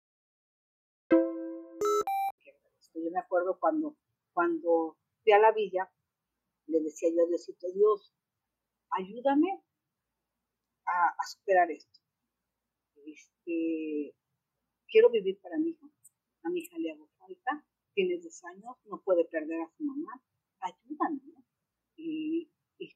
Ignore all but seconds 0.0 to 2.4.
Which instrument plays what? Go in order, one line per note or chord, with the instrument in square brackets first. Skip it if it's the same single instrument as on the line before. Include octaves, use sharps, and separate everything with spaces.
[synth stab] E4 C5
[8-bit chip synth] G#4 E6
G5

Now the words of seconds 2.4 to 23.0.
que agradezco. Yo me acuerdo cuando, cuando fui a la villa, le decía yo a Diosito, Dios, ayúdame a, a superar esto este, quiero vivir para mi hija, a mi hija le hago falta, tiene 10 años, no puede perder a su mamá, ayúdame, Y,